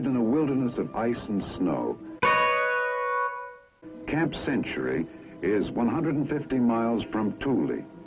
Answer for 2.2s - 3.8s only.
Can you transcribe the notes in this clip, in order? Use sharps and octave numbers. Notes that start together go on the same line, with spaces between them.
B4 C#5 D#5